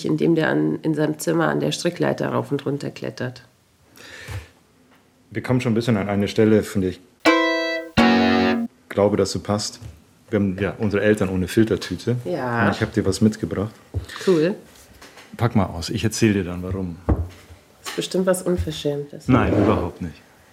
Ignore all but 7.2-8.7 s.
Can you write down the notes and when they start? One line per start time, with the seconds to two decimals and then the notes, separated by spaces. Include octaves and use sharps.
7.26 E4 B4 C5 E5
7.98 E3 F#3 A#3 C#4 F#4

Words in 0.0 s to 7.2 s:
indem der an, in seinem Zimmer an der Strickleiter rauf und runter klettert. Wir kommen schon ein bisschen an eine Stelle, von der ich